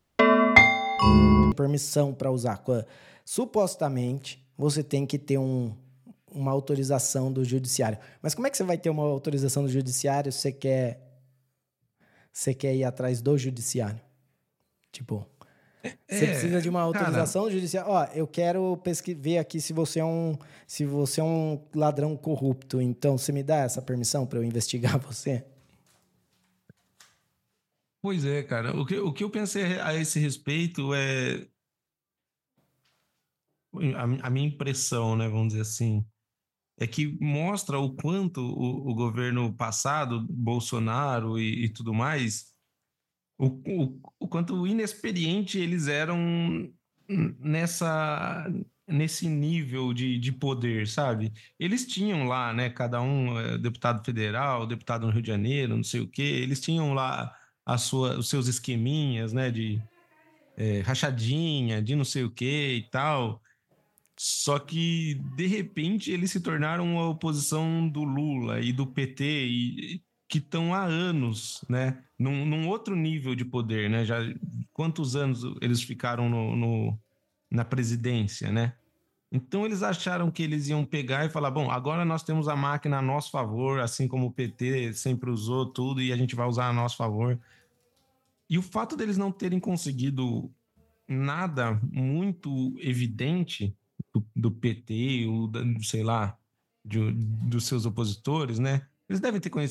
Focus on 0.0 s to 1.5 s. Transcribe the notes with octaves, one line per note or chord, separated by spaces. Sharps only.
A3 B3 A4
G5 C7
D2 G#2 B5 C#6